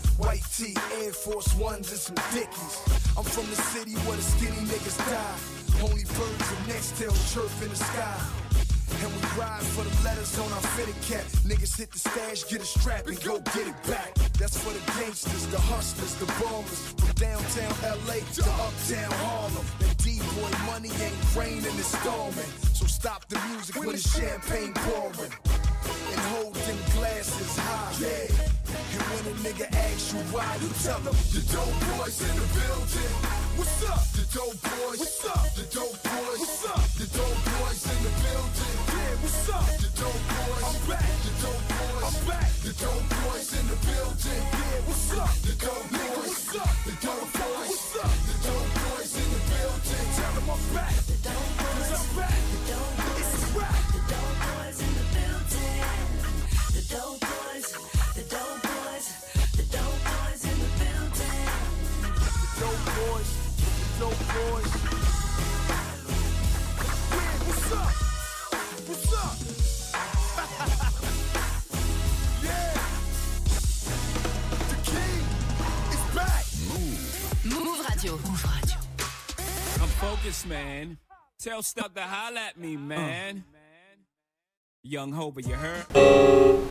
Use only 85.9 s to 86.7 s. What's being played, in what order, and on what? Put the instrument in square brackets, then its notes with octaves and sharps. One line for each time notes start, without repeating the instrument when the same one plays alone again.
[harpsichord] G2 C#3